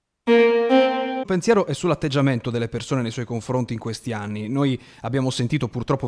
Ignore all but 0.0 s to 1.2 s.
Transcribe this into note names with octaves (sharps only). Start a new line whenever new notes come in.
A#3
C4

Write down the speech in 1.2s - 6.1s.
pensiero e sull'atteggiamento delle persone nei suoi confronti in questi anni, noi abbiamo sentito, purtroppo